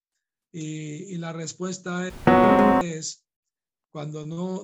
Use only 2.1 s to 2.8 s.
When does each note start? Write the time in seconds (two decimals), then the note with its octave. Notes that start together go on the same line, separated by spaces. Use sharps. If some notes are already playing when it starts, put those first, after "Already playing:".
2.27 F#3 B3
2.44 G#3
2.49 C4
2.59 G#3